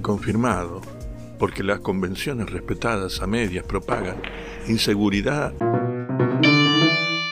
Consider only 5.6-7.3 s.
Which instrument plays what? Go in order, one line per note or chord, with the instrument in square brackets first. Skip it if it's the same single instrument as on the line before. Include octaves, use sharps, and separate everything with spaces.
[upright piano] A#2
B2
C3
B2
C3
D#3
[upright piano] D3 [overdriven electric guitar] D5
[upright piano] D3
D#3
E3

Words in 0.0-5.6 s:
confirmado porque las convenciones respetadas a medias propagan inseguridad